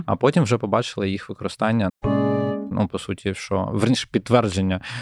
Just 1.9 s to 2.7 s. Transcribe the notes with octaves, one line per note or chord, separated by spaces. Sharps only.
A2 C3 G#3 A#3 C#4 G#4 D5